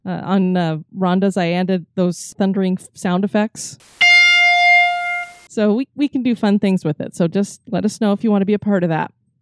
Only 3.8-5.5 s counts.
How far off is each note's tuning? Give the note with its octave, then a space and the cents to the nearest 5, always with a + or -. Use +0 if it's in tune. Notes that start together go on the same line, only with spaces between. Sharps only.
F5 +15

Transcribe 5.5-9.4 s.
So, we, we can do fun things with it. So, just let us know if you want to be a part of that.